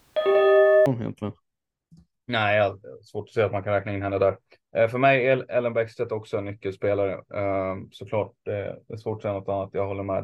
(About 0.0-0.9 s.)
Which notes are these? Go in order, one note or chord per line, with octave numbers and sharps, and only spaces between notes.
D#5
G4
D#5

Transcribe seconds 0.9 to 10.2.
hon egentligen? Nej, svårt att säga att man kan räkna in henne där. Eh, för mig är Ellen Bäckstedt också en nyckelspelare. Eh, såklart, det, det är svårt att säga något annat. Jag håller med